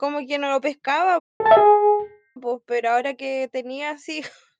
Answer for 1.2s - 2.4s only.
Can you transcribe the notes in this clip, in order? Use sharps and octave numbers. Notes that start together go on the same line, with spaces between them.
A4
A5
E5
G#4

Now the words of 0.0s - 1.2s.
como que no lo pescaba,